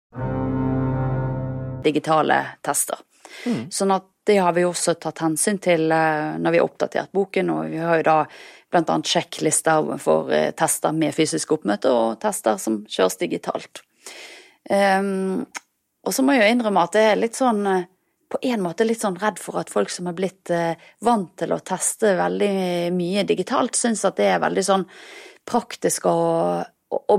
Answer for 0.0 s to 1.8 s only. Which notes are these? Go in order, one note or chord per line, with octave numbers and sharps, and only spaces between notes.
G1 C3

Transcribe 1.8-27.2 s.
digitale tester. Mm. Sånn at det har vi også tatt hensyn til eh, når vi har oppdatert boken, og vi har jo da bl.a. sjekklister for eh, tester med fysisk oppmøte og tester som kjøres digitalt. Um, og så må jeg jo innrømme at jeg er litt sånn eh, på en måte litt sånn redd for at folk som er blitt vant til å teste veldig mye digitalt, syns at det er veldig sånn praktisk og og